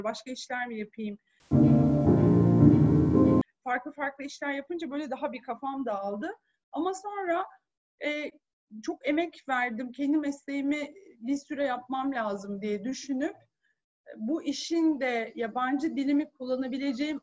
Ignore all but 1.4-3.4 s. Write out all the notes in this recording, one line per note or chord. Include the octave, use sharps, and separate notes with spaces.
D2 C3 D#3 A#3 D4
A#1 A#2 F3 G#3
F1 D#2 D3
F2 D#3 G#3 C4 F4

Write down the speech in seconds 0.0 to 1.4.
Başka işler mi yapayım?